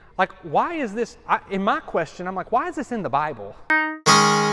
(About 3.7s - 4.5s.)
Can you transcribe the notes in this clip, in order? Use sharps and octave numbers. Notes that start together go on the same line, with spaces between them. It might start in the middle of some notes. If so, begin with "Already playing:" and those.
Already playing: D#4
D#3 G#3 C#4 G#4 D#5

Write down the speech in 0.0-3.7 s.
Like, why is this? I, in my question, I'm like, why is this in the Bible?